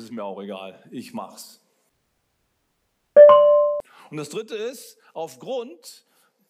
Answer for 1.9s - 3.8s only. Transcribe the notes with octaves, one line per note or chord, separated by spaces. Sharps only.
D5
C6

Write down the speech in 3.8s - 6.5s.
Und das Dritte ist, aufgrund